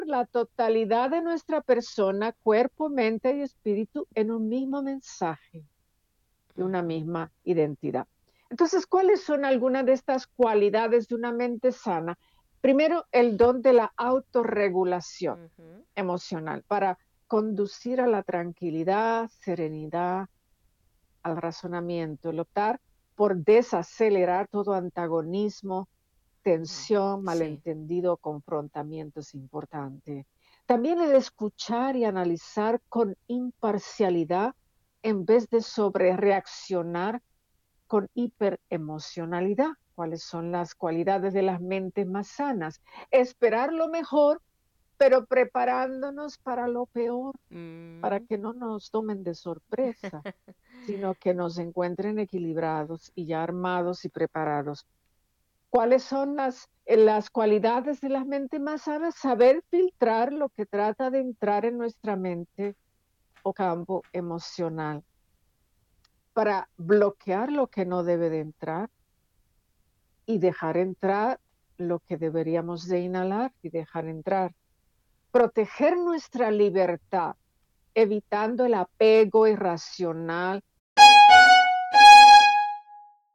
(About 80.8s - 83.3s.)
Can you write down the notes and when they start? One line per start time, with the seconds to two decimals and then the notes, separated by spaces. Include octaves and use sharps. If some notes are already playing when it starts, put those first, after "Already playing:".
80.98 G#5
81.30 F#5
81.95 G#5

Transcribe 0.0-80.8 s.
la totalidad de nuestra persona, cuerpo, mente y espíritu en un mismo mensaje y una misma identidad. Entonces, ¿cuáles son algunas de estas cualidades de una mente sana? Primero, el don de la autorregulación emocional para conducir a la tranquilidad, serenidad, al razonamiento, el optar por desacelerar todo antagonismo, tensión, malentendido, confrontamiento es importante. También el escuchar y analizar con imparcialidad en vez de sobrereaccionar con hiperemocionalidad. ¿Cuáles son las cualidades de las mentes más sanas? Esperar lo mejor, pero preparándonos para lo peor, para mm. que no nos tomen de sorpresa, sino que nos encuentren equilibrados y ya armados y preparados cuáles son las, eh, las cualidades de la mente más sana, saber filtrar lo que trata de entrar en nuestra mente o campo emocional para bloquear lo que no debe de entrar y dejar entrar lo que deberíamos de inhalar y dejar entrar. Proteger nuestra libertad, evitando el apego irracional